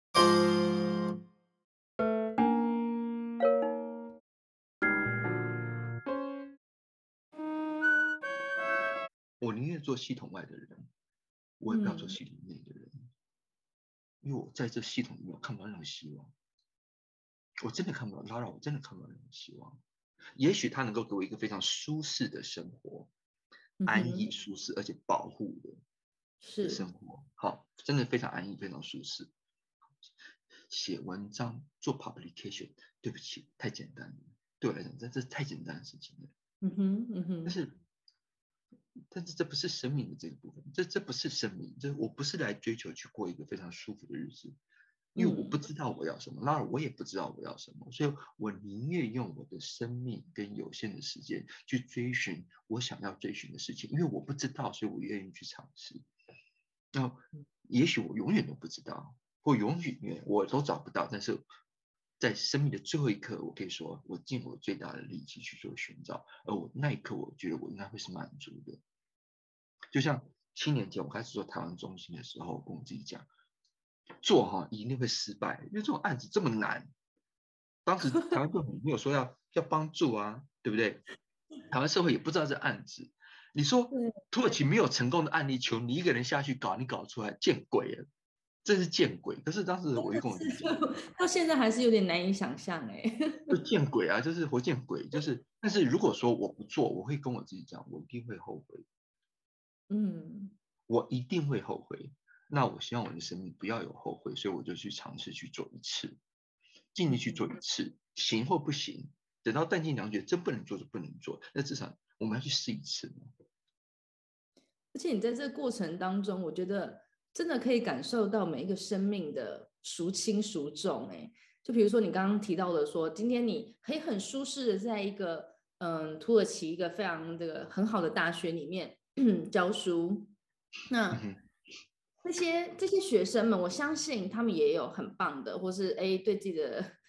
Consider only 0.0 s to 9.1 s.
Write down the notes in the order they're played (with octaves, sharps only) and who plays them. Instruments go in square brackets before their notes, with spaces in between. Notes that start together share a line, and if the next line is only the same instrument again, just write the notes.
[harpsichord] G#2 F3 F4 C5 D#5 D6
[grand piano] A3 [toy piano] B4
[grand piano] A#3 [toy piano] C#4 D4
[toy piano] A#4 C#5 F5
D#4
[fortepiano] C#2 G3 [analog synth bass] D#4 [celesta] F6 G#6 C7
[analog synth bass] A#2
[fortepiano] D3 F3 F#3
C#4 C5
[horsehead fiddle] D#4
[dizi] F#6
[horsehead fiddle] C#5 [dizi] G6
[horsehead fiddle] C#5 E5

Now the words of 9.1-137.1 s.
我宁愿做系统外的人，我也不要做系统内的人，因为我在这系统里面看不到任何希望。我真的看不到，拉拉，我真的看不到任何希望。也许他能够给我一个非常舒适的生活，安逸、舒适而且保护的，是生活。好，真的非常安逸，非常舒适。写文章做 publication，对不起，太简单了。对我来讲，这这太简单的事情了。嗯哼，嗯哼，但是。但是这不是生命的这个部分，这这不是生命，这我不是来追求去过一个非常舒服的日子，因为我不知道我要什么，那我也不知道我要什么，所以我宁愿用我的生命跟有限的时间去追寻我想要追寻的事情，因为我不知道，所以我愿意去尝试。那也许我永远都不知道，或永远我都找不到，但是。在生命的最后一刻，我可以说，我尽我最大的力气去做寻找，而我那一刻，我觉得我应该会是满足的。就像七年前我开始做台湾中心的时候，我跟我自己讲，做哈一定会失败，因为这种案子这么难。当时 台湾政府没有说要要帮助啊，对不对？台湾社会也不知道这案子。你说土耳其没有成功的案例，求你一个人下去搞，你搞出来见鬼了！真是见鬼！可是当时我一跟我 讲，到现在还是有点难以想象哎。就见鬼啊！就是活见鬼，就是。但是如果说我不做，我会跟我自己讲，我一定会后悔。嗯，我一定会后悔。那我希望我的生命不要有后悔，所以我就去尝试去做一次，尽力去做一次，行或不行，等到弹尽粮绝，真不能做就不能做。那至少我们要去试一次嘛。而且你在这个过程当中，我觉得。真的可以感受到每一个生命的孰轻孰重，哎，就比如说你刚刚提到的，说今天你可以很舒适的在一个嗯土耳其一个非常这个很好的大学里面教书，那那些这些学生们，我相信他们也有很棒的，或是哎对自己的